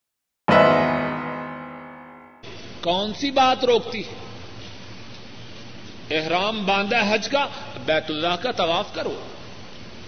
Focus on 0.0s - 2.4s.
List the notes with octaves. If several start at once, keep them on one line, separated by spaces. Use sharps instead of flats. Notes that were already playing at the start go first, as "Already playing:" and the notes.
G#1 E2 B4 D#5 E5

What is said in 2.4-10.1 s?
کون سی بات روکتی ہے؟ احرام باندھا حج کا، بیت اللہ کا طواف کرو۔